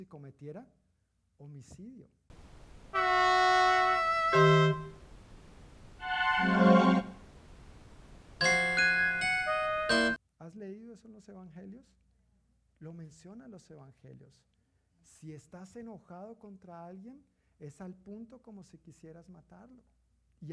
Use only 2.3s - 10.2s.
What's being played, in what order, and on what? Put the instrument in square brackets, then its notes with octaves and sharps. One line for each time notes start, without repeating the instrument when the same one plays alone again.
[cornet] F#4 [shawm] E5
[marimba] D#3 G4 [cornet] C5
[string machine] F#5 A5 C6 F#6
F#3 G#3 C4 C5 F5 C#6
[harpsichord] F3 F#4 [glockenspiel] G#6 C7
[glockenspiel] F#6 D#7 [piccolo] G#6
[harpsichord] F#5 [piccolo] C#7
[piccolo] D#5
[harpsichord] A#2 E4 C6 [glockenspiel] G6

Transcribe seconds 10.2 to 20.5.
¿Has leído eso en los evangelios? Lo mencionan los evangelios. Si estás enojado contra alguien, es al punto como si quisieras matarlo. Y